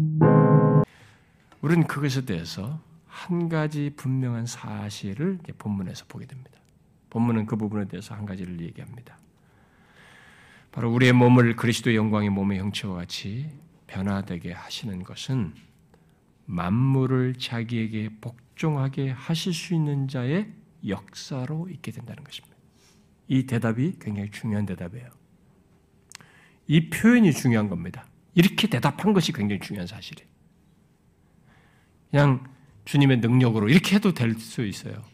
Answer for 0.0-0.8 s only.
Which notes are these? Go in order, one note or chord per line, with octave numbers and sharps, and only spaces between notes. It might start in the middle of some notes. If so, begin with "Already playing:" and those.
Already playing: D#3
B2 D#3 G#3 C4
D3